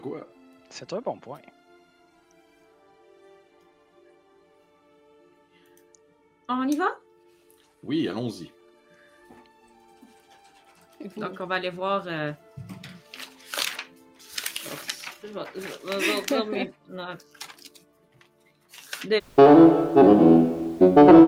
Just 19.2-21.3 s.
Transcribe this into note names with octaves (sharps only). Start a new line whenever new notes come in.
C#3
D3
E3
C#3
F#2
G#2
E2
F#2
D3
F#3
E3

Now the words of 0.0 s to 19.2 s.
quoi. C'est un bon point. On y va? Oui, allons-y. Donc, on va aller voir. euh, Je vais- je vais- je vais faire mes notes. De